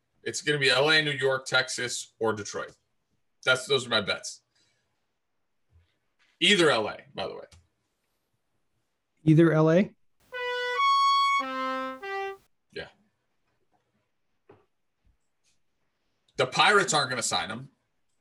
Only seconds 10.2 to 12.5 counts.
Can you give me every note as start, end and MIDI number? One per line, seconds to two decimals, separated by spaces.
10.33 10.75 71
10.76 11.37 85
11.40 11.94 60
12.02 12.29 67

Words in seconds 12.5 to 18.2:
Yeah. The Pirates aren't going to sign him.